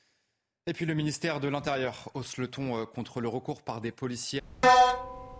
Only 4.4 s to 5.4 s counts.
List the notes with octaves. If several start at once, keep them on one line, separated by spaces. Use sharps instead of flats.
B3